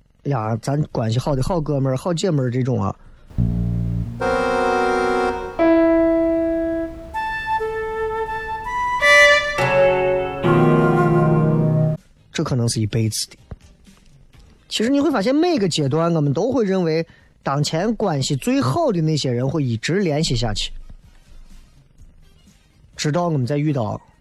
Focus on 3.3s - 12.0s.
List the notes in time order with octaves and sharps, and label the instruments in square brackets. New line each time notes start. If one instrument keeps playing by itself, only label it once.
[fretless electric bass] A#1
[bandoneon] F#3 B3 C4 F#4 A#4 C5
[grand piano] E4
[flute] A5
A4
A5
B5
[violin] D5 [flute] B6
[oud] C#3 F#3 [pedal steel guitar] A4 [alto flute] G#5
[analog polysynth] B2 D#3 [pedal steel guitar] F3 A3 G4 [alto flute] F4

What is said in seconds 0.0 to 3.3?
呀，咱关系好的好哥们儿、好姐们儿这种啊，